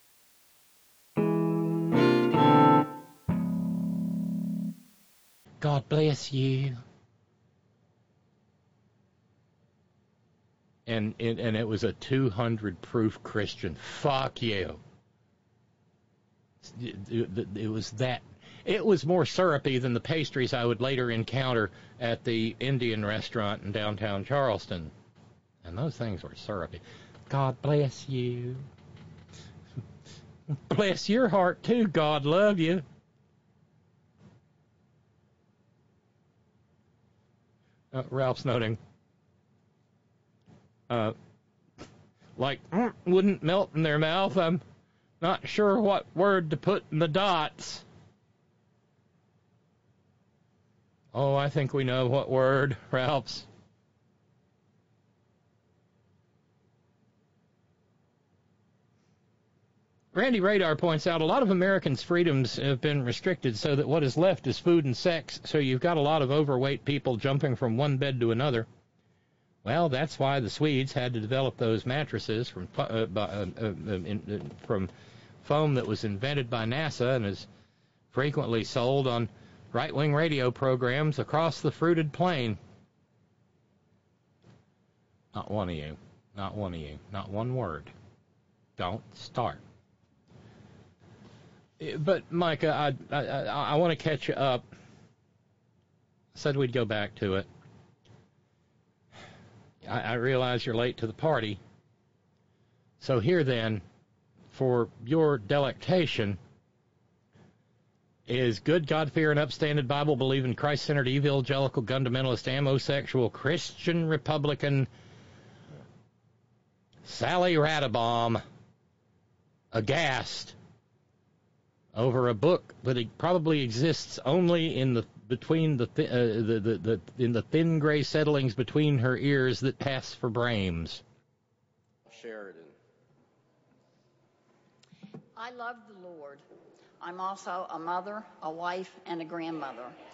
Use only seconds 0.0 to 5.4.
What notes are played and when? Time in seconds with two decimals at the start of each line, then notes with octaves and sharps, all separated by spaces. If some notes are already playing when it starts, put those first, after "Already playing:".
1.17 E3 G#3
1.92 C3 A#3 D4 F4 A#4
2.34 B2 D3 E3 C4 A4
3.29 F3 G#3 B3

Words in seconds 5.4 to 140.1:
God bless you. And it, and it was a 200 proof Christian. Fuck you. It was that. It was more syrupy than the pastries I would later encounter at the Indian restaurant in downtown Charleston. And those things were syrupy. God bless you. Bless your heart too. God love you. Uh, Ralph's noting. Uh, like mm, wouldn't melt in their mouth. I'm not sure what word to put in the dots. Oh, I think we know what word, Ralph's. Randy Radar points out a lot of Americans' freedoms have been restricted so that what is left is food and sex, so you've got a lot of overweight people jumping from one bed to another. Well, that's why the Swedes had to develop those mattresses from uh, by, uh, uh, in, uh, from foam that was invented by NASA and is frequently sold on right-wing radio programs across the fruited plain. Not one of you. Not one of you. Not one word. Don't start. But Micah, I I, I, want to catch you up. Said we'd go back to it. I, I realize you're late to the party. So here then, for your delectation, is good, God-fearing, upstanding, Bible-believing, Christ-centered, evangelical, fundamentalist, amosexual, Christian Republican Sally Radabaum aghast over a book but it probably exists only in the between the, thi- uh, the, the the in the thin gray settlings between her ears that pass for brains. Sheridan. I love the Lord. I'm also a mother, a wife, and a grandmother.